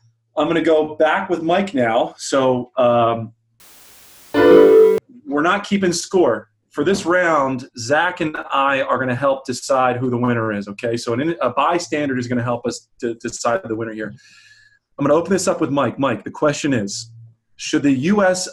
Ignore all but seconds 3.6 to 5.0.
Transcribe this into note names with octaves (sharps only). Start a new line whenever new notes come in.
D4 F4 A4 B4
G3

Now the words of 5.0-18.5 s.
we're not keeping score. For this round, Zach and I are going to help decide who the winner is. Okay, so an, a bystander is going to help us to decide the winner here. I'm going to open this up with Mike. Mike, the question is Should the U.S.